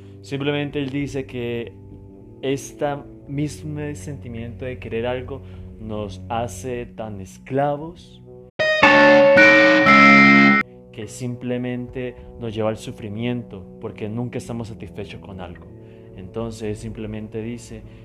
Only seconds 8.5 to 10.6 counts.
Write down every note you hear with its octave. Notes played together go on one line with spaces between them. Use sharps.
D#5
A3 D4 C#5 A5
D#4 A4 F#6 A#6 D7
G#3 C#4 E6 C7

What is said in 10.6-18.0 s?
que simplemente nos lleva al sufrimiento porque nunca estamos satisfechos con algo. Entonces simplemente dice